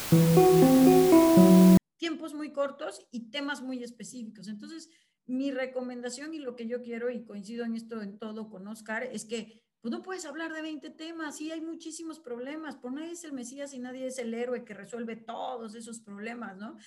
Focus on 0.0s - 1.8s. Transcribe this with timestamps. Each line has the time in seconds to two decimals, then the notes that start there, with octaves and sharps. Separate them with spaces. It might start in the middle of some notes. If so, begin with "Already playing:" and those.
0.12 E3
0.37 F#4
0.62 C4
0.87 F#4
1.12 E4
1.37 F#3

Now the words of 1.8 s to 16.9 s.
tiempos muy cortos y temas muy específicos. Entonces, mi recomendación y lo que yo quiero, y coincido en esto en todo con Oscar, es que pues no puedes hablar de 20 temas, sí hay muchísimos problemas, por nadie es el Mesías y nadie es el héroe que resuelve todos esos problemas, ¿no?